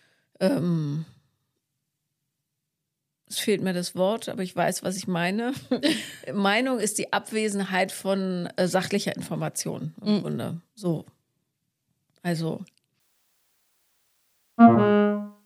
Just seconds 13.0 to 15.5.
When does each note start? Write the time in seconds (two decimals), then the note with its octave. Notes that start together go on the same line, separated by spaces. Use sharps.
14.60 A#3
14.68 A#2
14.76 G#3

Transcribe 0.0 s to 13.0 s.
ähm, es fehlt mir das Wort, aber ich weiß, was ich meine. Meinung ist die Abwesenheit von äh, sachlicher Information im mhm. Grunde. So. Also,